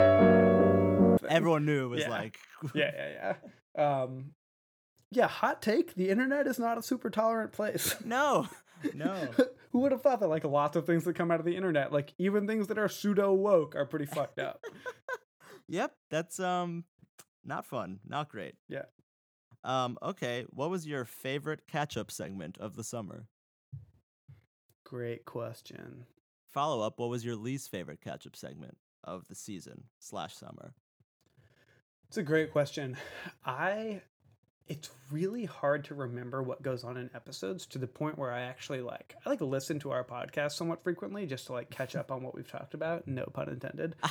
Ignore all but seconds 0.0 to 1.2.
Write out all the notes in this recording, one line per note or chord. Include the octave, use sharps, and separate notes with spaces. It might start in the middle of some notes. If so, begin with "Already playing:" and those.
Already playing: G2 C#5 E5
F#3 A#3
G2
F#3 A#3